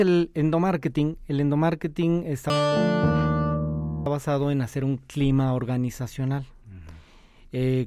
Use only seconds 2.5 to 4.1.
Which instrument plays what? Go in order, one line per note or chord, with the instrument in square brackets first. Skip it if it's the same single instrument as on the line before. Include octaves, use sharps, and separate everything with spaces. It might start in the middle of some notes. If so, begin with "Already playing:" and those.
Already playing: [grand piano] D3 [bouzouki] D4
[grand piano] F3 A3
D#2